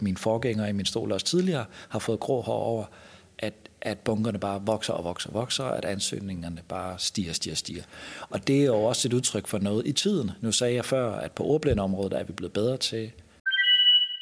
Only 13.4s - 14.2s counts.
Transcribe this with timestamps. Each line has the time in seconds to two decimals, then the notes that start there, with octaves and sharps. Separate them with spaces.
13.46 G6
13.52 G7
13.57 B6
13.63 F#7